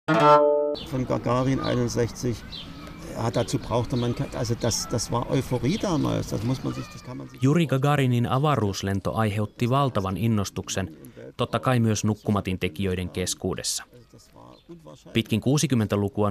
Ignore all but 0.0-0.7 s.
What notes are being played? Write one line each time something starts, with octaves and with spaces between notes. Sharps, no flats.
D#3
A2
D3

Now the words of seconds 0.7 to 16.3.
von Gagarin 61 ja, dazu brauchte man, also das, das war Euphorie damals, das muss man sich, das kann man sich... Juri Gagarinin avaruuslento aiheutti valtavan innostuksen, totta kai myös nukkumatin tekijöiden keskuudessa. Pitkin 60-lukua